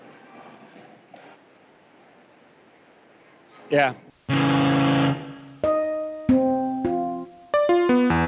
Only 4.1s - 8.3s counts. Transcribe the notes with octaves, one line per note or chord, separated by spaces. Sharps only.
C#3 E3
D#5
C4
F4
D5
F4
B3
E2